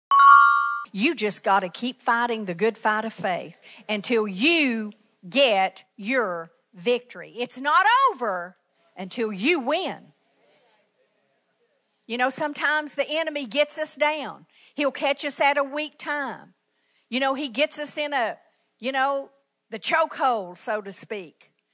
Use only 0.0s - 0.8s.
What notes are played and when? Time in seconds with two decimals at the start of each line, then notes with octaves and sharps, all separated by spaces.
0.11 C#6
0.19 F6
0.28 D6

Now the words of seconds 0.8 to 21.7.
You just got to keep fighting the good fight of faith until you get your victory. It's not over until you win. You know, sometimes the enemy gets us down. He'll catch us at a weak time. You know, he gets us in a, you know, the chokehold, so to speak.